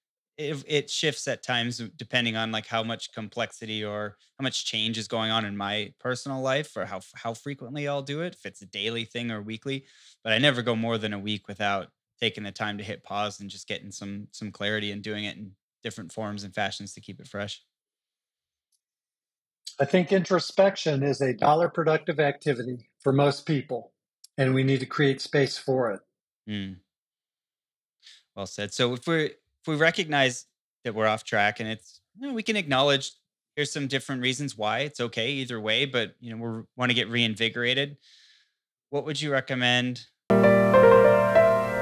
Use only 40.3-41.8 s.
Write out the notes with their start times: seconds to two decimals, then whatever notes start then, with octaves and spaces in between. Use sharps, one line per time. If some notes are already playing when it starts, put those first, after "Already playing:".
Already playing: A#2 G3 E5
40.43 D5
40.74 C5
40.83 A#4
40.91 C5
41.04 D5
41.35 E5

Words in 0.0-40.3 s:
it, it shifts at times depending on like how much complexity or how much change is going on in my personal life or how how frequently I'll do it if it's a daily thing or weekly but I never go more than a week without taking the time to hit pause and just getting some some clarity and doing it in different forms and fashions to keep it fresh. I think introspection is a dollar productive activity for most people and we need to create space for it. Mm. Well said. So if we're if we recognize that we're off track and it's you know, we can acknowledge here's some different reasons why it's okay either way but you know we want to get reinvigorated. What would you recommend